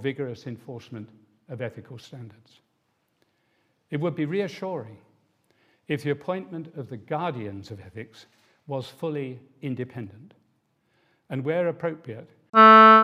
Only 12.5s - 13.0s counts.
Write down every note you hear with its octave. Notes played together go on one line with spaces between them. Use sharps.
A3